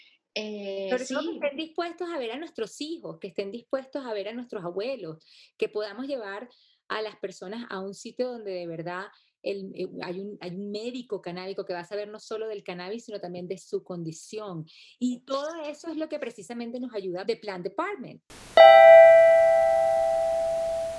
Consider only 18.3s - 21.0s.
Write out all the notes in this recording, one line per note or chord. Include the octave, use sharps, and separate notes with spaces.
E5 G5